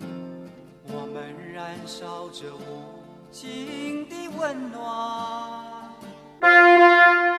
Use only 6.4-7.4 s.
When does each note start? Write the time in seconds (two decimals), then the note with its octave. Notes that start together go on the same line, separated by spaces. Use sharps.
6.43 F4
6.77 F4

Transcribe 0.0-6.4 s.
我们燃烧着无尽的温暖。